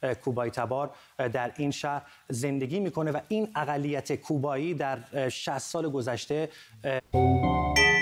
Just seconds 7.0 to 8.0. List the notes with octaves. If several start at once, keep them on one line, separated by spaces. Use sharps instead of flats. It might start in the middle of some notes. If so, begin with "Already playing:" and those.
F#2 C3 F#5
D2 F3 D4 C6
G#4 A5 B6 D7 G7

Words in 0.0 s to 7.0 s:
کوبایی تبار در این شهر زندگی می‌کنه و این اقلیت کوبایی در 60 سال گذشته